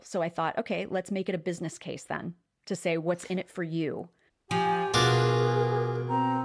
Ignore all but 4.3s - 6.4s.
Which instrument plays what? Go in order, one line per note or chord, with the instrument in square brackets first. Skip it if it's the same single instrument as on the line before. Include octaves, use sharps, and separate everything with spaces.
[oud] F3 [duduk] G4 [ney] G#5
[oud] B2 [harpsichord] D4 F4 F#4 [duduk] G#4 [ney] A#4
[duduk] C4 [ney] A#5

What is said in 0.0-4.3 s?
So I thought, okay, let's make it a business case then to say what's in it for you